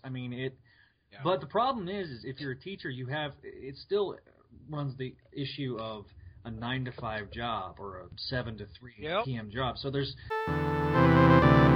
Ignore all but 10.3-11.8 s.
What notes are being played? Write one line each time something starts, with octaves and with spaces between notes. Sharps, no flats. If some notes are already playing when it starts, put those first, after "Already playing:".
Already playing: A4
E2 D3
E2 C3 E3 C5
B4
C5
C5
D2 C3 E3 D5